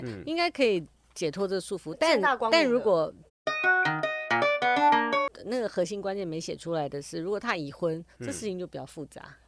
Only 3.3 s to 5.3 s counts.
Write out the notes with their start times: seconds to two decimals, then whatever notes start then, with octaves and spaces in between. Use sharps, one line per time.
3.47 D#5
3.64 F#4
3.85 D#3
4.03 D#5
4.31 A#2
4.42 D5
4.62 B3
4.76 D4
4.92 A#3
5.13 C#5